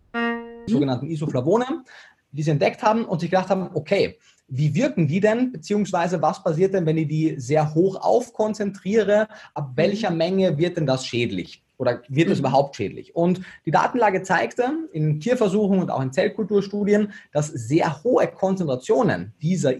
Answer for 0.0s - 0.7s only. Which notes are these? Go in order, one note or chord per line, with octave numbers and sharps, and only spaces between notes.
A#3